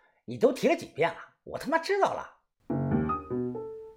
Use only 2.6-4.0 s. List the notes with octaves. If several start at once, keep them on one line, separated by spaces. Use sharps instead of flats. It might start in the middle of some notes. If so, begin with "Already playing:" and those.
F#1
D#2
D#6
B2
A4